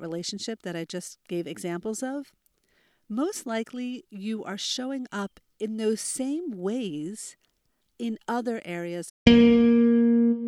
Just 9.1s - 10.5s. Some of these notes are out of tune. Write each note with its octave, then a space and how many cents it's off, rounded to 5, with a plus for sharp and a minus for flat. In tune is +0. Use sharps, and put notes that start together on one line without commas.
A#3 +10